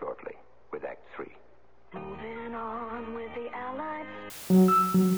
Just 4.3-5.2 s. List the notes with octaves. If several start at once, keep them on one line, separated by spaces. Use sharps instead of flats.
F#3
E6
F#3